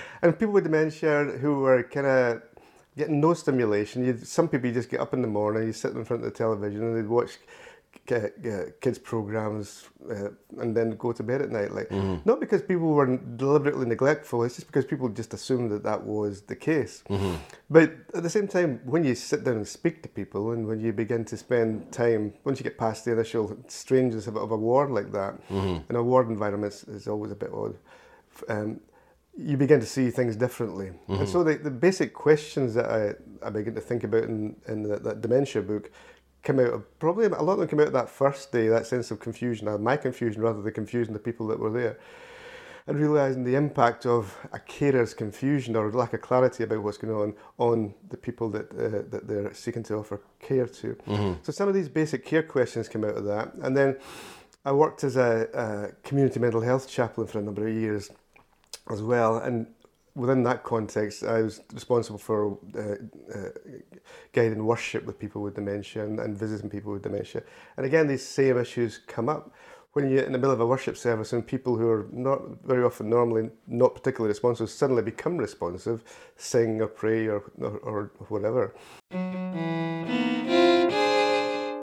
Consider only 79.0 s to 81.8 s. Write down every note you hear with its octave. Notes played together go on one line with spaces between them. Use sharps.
F#3
E3
A#3 B3 D#4
C4 E4 F4
D4 G#4 C5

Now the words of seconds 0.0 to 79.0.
and people with dementia who were kind of getting no stimulation. You, some people you just get up in the morning, you sit in front of the television, and they'd watch kids programs uh, and then go to bed at night. Like mm-hmm. not because people were deliberately neglectful. It's just because people just assumed that that was the case. Mm-hmm. But at the same time, when you sit down and speak to people, and when you begin to spend time, once you get past the initial strangeness of, of a ward like that, mm-hmm. in a ward environment is always a bit odd. Um, you begin to see things differently. Mm-hmm. And so the, the basic questions that I, I begin to think about in, in the, that dementia book come out of, probably a lot of them came out that first day, that sense of confusion, my confusion rather than the confusion of the people that were there. And realizing the impact of a carer's confusion or lack of clarity about what's going on on the people that uh, that they're seeking to offer care to. Mm-hmm. So some of these basic care questions come out of that. And then I worked as a, a community mental health chaplain for a number of years as well. And within that context, I was responsible for uh, uh, guiding worship with people with dementia and, and, visiting people with dementia. And again, these same issues come up when you're in the middle of a worship service and people who are not very often normally not particularly responsive suddenly become responsive, sing or pray or, or, or whatever